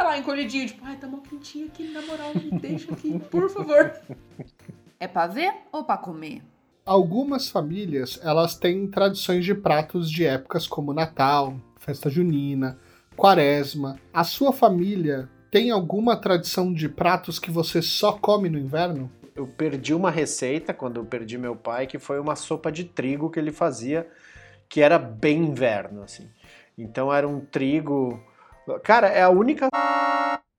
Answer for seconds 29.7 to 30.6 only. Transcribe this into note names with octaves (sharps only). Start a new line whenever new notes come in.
C#4 D4 F5 A#5 C#6 E6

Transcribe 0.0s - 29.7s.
lá encolhidinho, tipo, ai, tá mó quentinho aqui, na moral, me deixa aqui, por favor. É pra ver ou pra comer? Algumas famílias, elas têm tradições de pratos de épocas como Natal, festa junina, quaresma. A sua família tem alguma tradição de pratos que você só come no inverno? Eu perdi uma receita quando eu perdi meu pai, que foi uma sopa de trigo que ele fazia, que era bem inverno, assim. Então era um trigo. Cara, é a única